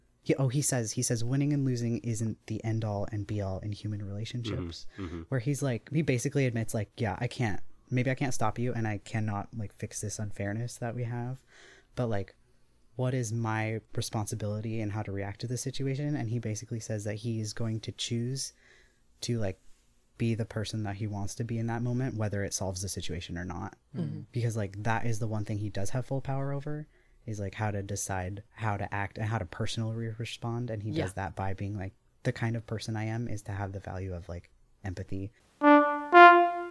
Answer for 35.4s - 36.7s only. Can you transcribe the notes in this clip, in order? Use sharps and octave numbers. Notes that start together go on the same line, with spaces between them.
D4
F4